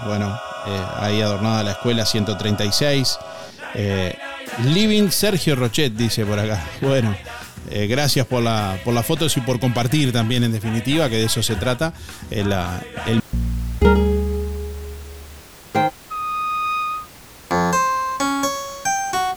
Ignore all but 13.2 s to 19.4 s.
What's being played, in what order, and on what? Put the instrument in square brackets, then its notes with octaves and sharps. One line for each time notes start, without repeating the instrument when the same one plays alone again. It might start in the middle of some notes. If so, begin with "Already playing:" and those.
[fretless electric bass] A#1
[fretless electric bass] D2 G3 [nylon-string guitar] G#4 A#4
[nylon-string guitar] G#4
D#3 C5 G5
[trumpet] D#6
[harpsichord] F2
C5
C#4
C#5
G5
F#4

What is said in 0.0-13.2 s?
Bueno, ahí adornada la escuela 136. Living Sergio Rochet, dice por acá. Bueno. Eh, gracias por, por las fotos y por compartir también, en definitiva, que de eso se trata, el, el